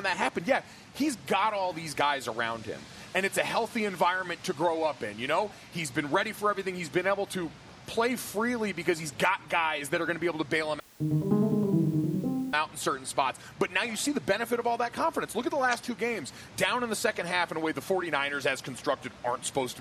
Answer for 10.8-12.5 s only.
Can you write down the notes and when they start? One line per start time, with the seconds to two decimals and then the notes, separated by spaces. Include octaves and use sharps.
11.00 D#3
11.11 D#3
11.21 G3
11.31 G#3
11.42 A3
11.52 G#3
11.63 G3
11.72 E3
11.82 D#3
11.93 D#3
12.04 F3
12.14 F#3
12.24 C4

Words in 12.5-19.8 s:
out in certain spots. But now you see the benefit of all that confidence. Look at the last two games. Down in the second half in a way the 49ers, as constructed, aren't supposed to